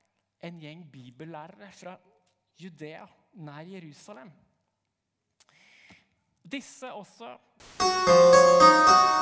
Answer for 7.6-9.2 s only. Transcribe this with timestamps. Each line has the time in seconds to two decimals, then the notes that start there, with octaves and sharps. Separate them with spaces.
7.80 F#4
8.07 F3
8.33 C#5
8.60 D#4
8.87 F#4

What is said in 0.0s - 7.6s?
en gjeng bibellærere fra Judea, nær Jerusalem. Disse også